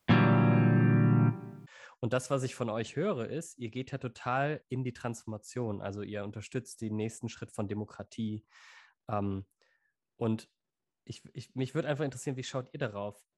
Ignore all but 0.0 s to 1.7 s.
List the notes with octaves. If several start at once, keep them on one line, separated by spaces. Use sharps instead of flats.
A#2 D3 E3 F#3 G3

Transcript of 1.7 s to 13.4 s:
Und das, was ich von euch höre, ist, ihr geht ja total in die Transformation. Also ihr unterstützt den nächsten Schritt von Demokratie. Ähm, und ich, ich, mich würde einfach interessieren, wie schaut ihr darauf?